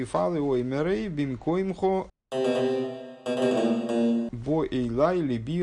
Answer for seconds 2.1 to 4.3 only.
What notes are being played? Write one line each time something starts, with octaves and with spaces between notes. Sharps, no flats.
C3
B2
C3
B2
C3
B2
A2
A#2
A#2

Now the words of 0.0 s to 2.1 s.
Фалы Оймерей Бимкоимхо